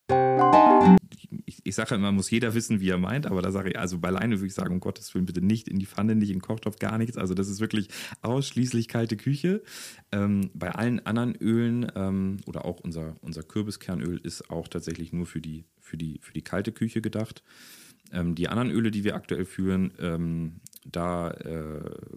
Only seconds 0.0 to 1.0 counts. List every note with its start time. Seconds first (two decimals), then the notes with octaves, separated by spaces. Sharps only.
0.09 C3 G4 C5 G5
0.37 D4 F#5 C6
0.53 D#4 D#5 E5 G#5 A5
0.66 B3 G4
0.81 F#3 C4 D4